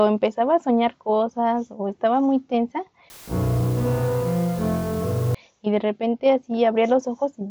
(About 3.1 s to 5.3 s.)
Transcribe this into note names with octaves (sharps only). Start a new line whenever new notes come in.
B1 F#2
C3 B3
F3
F1 A3
G2 B2